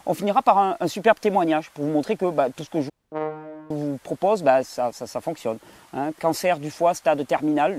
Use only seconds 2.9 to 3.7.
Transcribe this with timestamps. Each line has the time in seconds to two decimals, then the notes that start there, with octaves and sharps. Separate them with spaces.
3.13 D#3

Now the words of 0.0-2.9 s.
On finira par un, superbe témoignage pour vous montrer que bah, tout ce que je